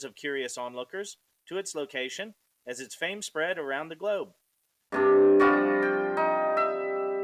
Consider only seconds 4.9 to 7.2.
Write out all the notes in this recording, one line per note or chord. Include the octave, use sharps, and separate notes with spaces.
G2 C3 D4
F3 G3 F4 F#4
G5
D#4
E5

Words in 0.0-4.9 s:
of curious onlookers to its location as its fame spread around the globe.